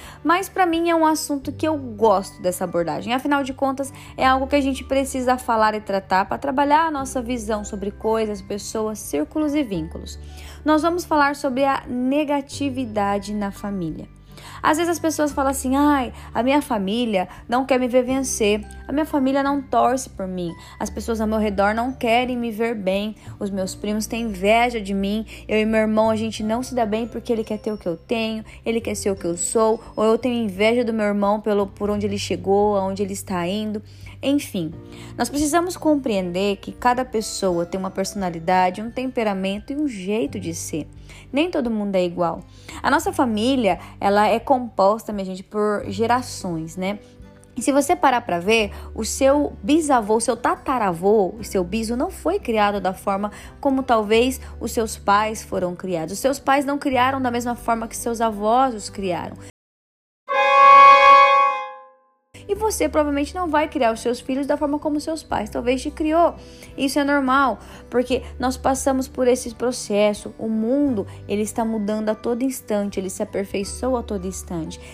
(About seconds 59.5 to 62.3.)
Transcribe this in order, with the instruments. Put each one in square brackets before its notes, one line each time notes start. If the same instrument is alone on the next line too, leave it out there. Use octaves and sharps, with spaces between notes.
[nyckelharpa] C5 G#5 [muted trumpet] C#5 [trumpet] C#6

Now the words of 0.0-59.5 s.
mas para mim é um assunto que eu gosto dessa abordagem. Afinal de contas, é algo que a gente precisa falar e tratar para trabalhar a nossa visão sobre coisas, pessoas, círculos e vínculos. Nós vamos falar sobre a negatividade na família. Às vezes as pessoas falam assim: ai, a minha família não quer me ver vencer, a minha família não torce por mim, as pessoas ao meu redor não querem me ver bem, os meus primos têm inveja de mim, eu e meu irmão a gente não se dá bem porque ele quer ter o que eu tenho, ele quer ser o que eu sou, ou eu tenho inveja do meu irmão pelo por onde ele chegou, aonde ele está indo. Enfim, nós precisamos compreender que cada pessoa tem uma personalidade, um temperamento e um jeito de ser. Nem todo mundo é igual. A nossa família, ela é composta, minha gente, por gerações, né? Se você parar para ver, o seu bisavô, o seu tataravô, o seu biso não foi criado da forma como talvez os seus pais foram criados. Os seus pais não criaram da mesma forma que seus avós os criaram.